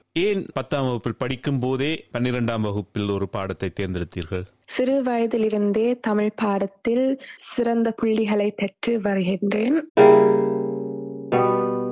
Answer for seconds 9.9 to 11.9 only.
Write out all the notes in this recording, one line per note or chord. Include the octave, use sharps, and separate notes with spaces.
C#3 G3 A#3 E4
B2 G3 B3